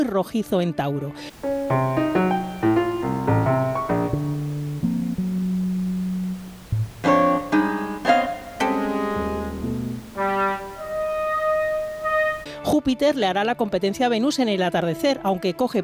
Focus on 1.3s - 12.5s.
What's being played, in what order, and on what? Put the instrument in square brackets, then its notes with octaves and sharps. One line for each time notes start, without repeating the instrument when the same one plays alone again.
[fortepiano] C#4
C3
D#4
F#3
G5
A2
F4
C2
A1
C3
C#6
A#1
[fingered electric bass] D3
F3 A#3 C4
F#3
A2
[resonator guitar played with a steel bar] F2 C4 D4 E4 C#5
G3 G#3 D#4
B3 C4 C#5 D#5 F5
[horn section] G3 G#3 [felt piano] C4 C#4 [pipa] G4 A4
[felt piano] D#1
B2 A3
[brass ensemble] G3
D#5
D#5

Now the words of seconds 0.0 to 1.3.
rojizo en Tauro.